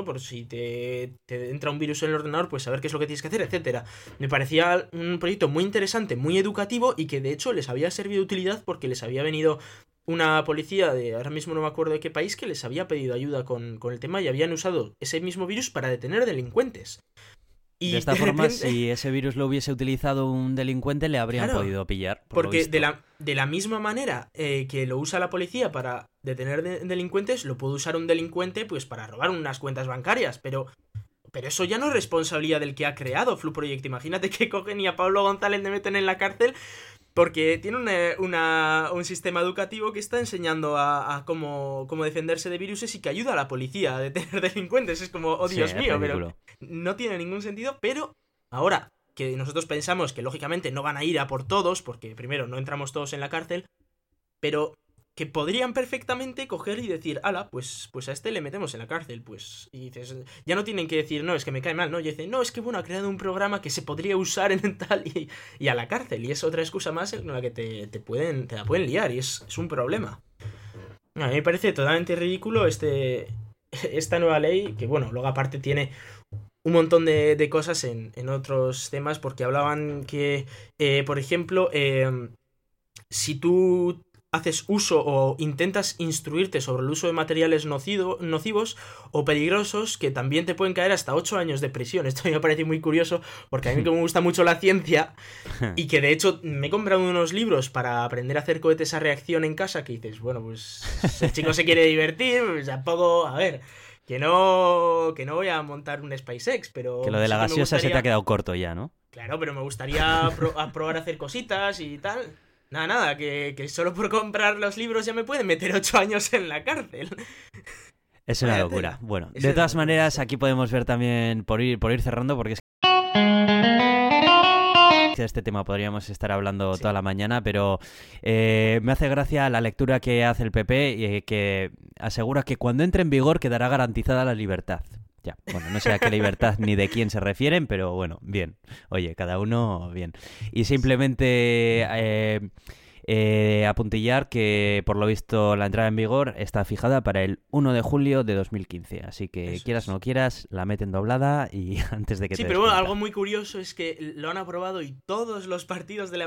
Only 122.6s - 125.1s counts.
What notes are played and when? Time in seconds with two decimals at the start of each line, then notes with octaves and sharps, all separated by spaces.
122.84 F#4
123.15 G#3
123.48 G#3
123.63 A#3
123.79 B3
124.11 D4
124.22 D#4
124.27 F4
124.43 F#4
124.75 F4
124.91 D#4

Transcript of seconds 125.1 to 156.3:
que de este tema podríamos estar hablando toda la mañana, pero eh, me hace gracia la lectura que hace el PP y eh, que asegura que cuando entre en vigor quedará garantizada la libertad. Ya, bueno, no sé a qué libertad ni de quién se refieren, pero bueno, bien. Oye, cada uno bien. Y simplemente... Eh, eh, apuntillar que por lo visto la entrada en vigor está fijada para el 1 de julio de 2015. Así que quieras o no quieras, la meten doblada y antes de que sí, pero bueno, algo muy curioso es que lo han aprobado y todos los partidos de la